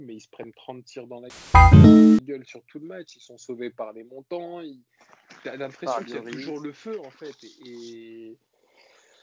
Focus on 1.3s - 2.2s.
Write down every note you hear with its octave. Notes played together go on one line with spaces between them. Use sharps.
A1 E2 G5 B5 D#6 C7
F#2 A2 D3 F3 G#3
A3 D#4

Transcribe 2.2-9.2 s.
gueule sur tout le match. Ils sont sauvés par les montants. Tu as l'impression ah, qu'il y a toujours le feu en fait. Et,